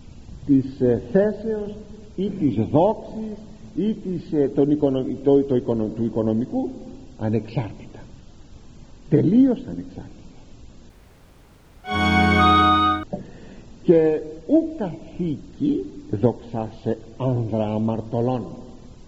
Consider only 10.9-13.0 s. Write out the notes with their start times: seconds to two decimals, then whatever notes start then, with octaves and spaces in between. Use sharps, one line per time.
11.89 F2 G#3 D#4 F#5 C#6
12.39 D#6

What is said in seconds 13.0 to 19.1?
Και ου καθήκη δοξάσε άνδρα αμαρτωλών.